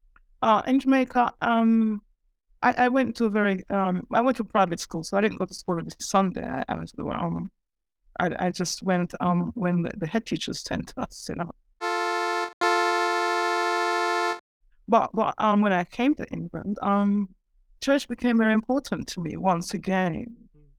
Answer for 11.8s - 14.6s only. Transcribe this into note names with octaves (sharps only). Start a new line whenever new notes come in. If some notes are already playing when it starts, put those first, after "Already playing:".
Already playing: F4 A4
F4 A4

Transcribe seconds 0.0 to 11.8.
Uh, in Jamaica, um, I, I, went to a very, um, I went to private school, so I didn't go to school every Sunday. I, I was, um, I, I just went um, when the, the, head teachers sent us, you know.